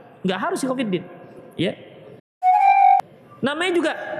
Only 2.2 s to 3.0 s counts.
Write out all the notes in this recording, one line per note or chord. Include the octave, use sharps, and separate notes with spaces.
F#5
G#5
G5
F#5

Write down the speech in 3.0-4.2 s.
Namanya juga